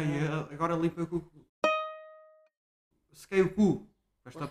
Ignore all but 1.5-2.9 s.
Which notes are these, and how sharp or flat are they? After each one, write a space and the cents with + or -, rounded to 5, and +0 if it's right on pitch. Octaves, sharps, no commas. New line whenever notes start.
D#5 +10